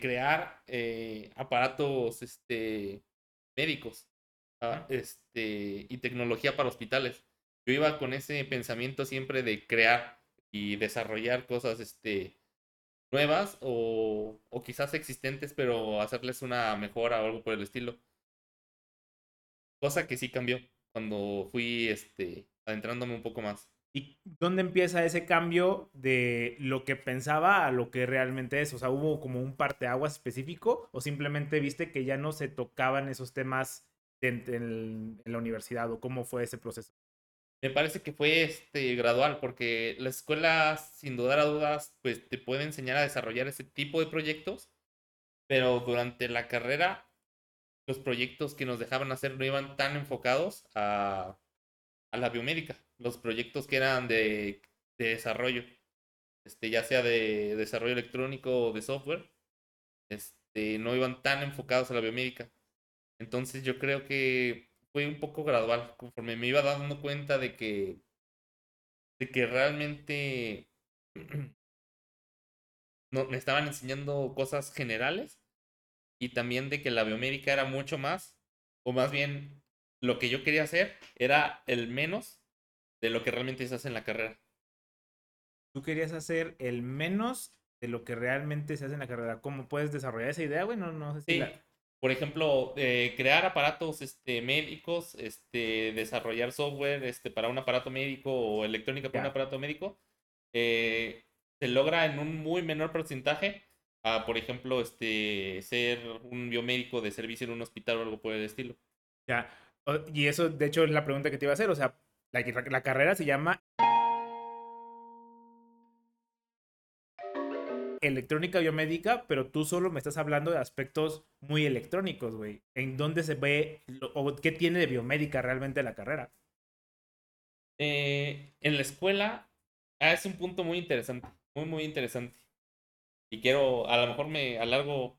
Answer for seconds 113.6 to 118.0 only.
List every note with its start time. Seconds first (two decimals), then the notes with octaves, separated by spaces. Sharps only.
113.79 A#3 G#5
117.19 G4 D5 F5
117.35 C#4 F4 C5 D5 B5 C#6
117.51 G#4 A4 B4 C#5 D5 E5
117.66 B3 G4 A#4 D5 D#5